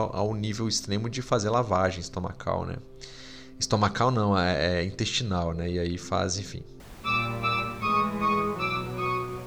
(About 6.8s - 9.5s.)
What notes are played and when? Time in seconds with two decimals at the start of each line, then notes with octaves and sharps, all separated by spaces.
7.04 A#2 G3 D6 E6
7.43 D6 E6
7.81 A2 E3 G#3 C#6 D#6
8.21 C#6 D#6
8.59 B2 F#3 D6 E6
8.97 C#6 D#6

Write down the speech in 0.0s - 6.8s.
ao nível extremo de fazer lavagem estomacal, né? Estomacal não, é, é intestinal, né? E aí faz, enfim,